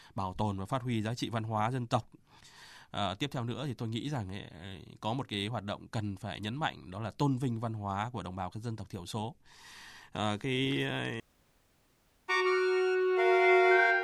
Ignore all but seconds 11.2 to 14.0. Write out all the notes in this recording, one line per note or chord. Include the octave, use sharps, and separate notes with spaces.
F#4 A#5 C#6 D6
F6
A#4 F5
G5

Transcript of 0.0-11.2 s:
bảo tồn và phát huy giá trị văn hóa dân tộc. À, tiếp theo nữa thì tôi nghĩ rằng ấy, có một cái hoạt động cần phải nhấn mạnh đó là tôn vinh văn hóa của đồng bào các dân tộc thiểu số. À, cái